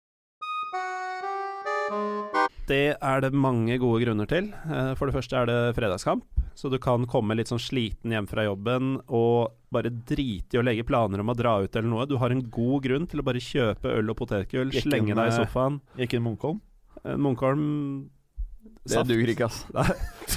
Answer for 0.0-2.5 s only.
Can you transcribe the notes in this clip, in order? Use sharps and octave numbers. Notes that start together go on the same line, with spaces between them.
D#6
F#4 F#5
G4
G#4 D5
G#3
D#4 G4 B4 C6 C#6